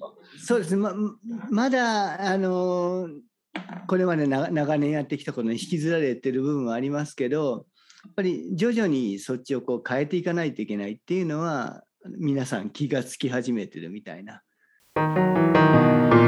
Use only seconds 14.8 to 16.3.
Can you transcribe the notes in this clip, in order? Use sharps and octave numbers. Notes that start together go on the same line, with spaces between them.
D#3
F#3
E3
D#3
B2
A#2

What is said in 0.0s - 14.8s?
そうですね。ままだ、あのこれまで長長年やってきたことに引きずられてる部分はありますけど、やっぱり徐々にそっちをこう変えていかないといけないっていうのは、皆さん気がつき始めてるみたいな。